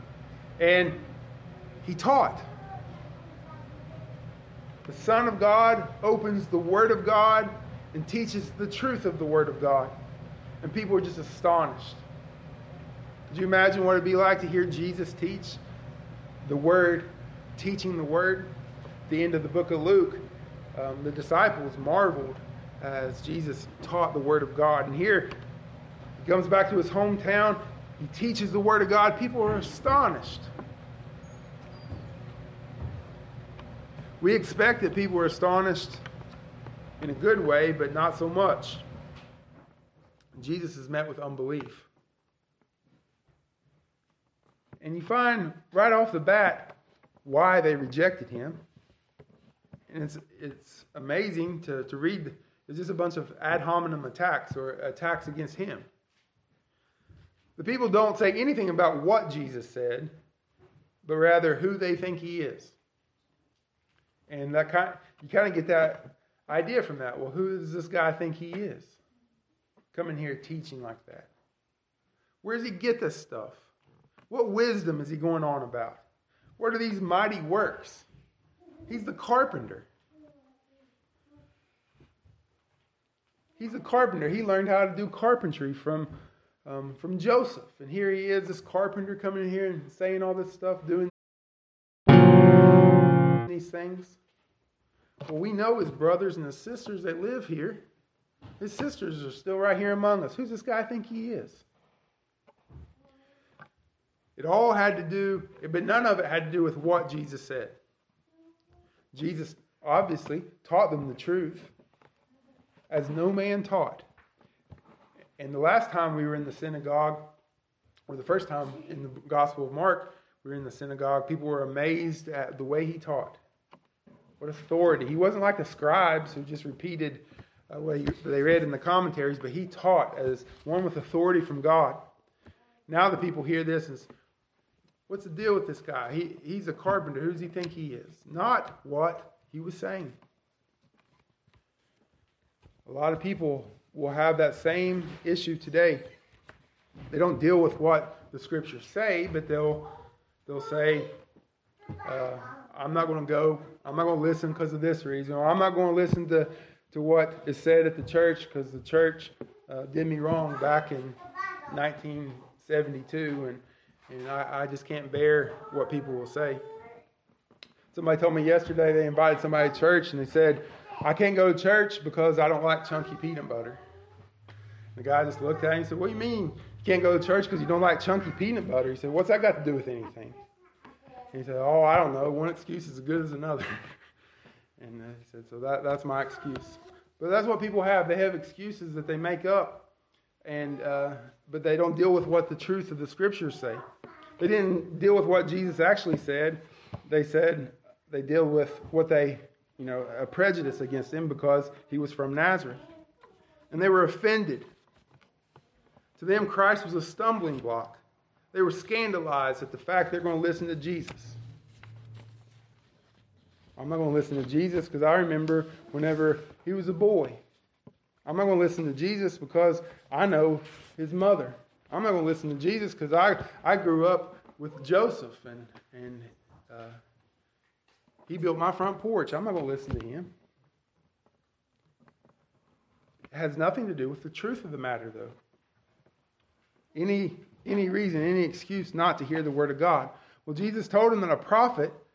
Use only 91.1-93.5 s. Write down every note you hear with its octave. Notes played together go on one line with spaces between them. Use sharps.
A#2 C#3 F3 F#3